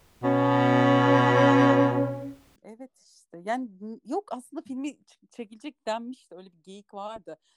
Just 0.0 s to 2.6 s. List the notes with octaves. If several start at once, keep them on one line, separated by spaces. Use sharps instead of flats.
B2 C#4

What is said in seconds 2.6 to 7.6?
Evet işte. Yani yok aslında filmi çekilecek denmişti. Öyle bir geyik vardı